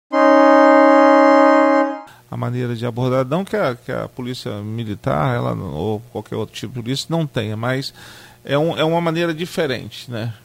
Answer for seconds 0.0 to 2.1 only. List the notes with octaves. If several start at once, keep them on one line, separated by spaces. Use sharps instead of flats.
C#4 D#4 C6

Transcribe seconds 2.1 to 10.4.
A maneira de abordar, não que a, que a polícia militar ela, ou qualquer outro tipo de polícia não tenha, mas é, um, é uma maneira diferente né?